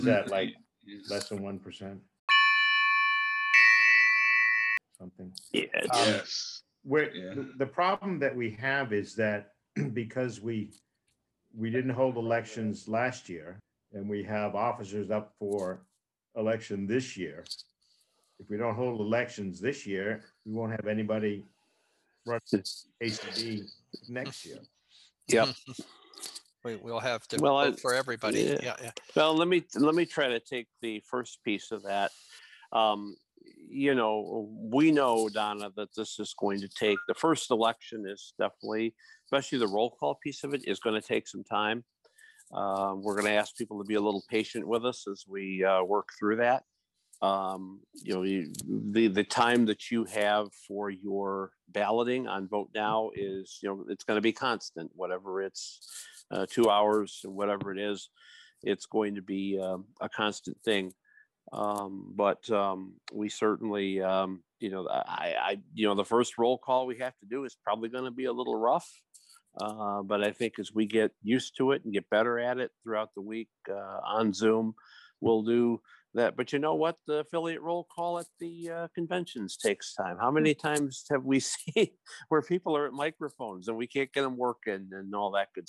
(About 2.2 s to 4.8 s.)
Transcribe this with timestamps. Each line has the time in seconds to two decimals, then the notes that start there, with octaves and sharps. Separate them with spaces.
2.29 C#6 A6 D7 F#7
3.54 A#6 B6 C#7 D7 E7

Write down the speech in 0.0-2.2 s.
is that, like less than one percent,